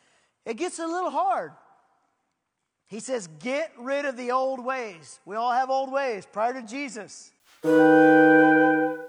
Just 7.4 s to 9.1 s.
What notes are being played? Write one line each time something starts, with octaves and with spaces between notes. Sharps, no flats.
D#3 B4
G5